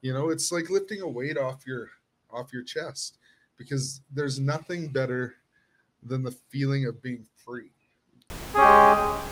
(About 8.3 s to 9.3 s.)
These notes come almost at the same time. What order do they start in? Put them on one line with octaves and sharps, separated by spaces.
G#4 C#4 G4 G#3